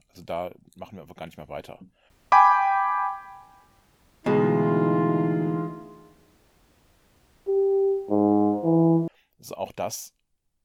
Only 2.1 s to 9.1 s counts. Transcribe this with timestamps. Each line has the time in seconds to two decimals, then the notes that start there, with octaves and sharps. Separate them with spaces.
2.32 G5 G#5 B5 D6
4.26 D2 B2 E3 G#3 D#4 F4
7.48 G4
8.10 G#2
8.63 E3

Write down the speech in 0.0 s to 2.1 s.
Also da machen wir einfach gar nicht mehr weiter.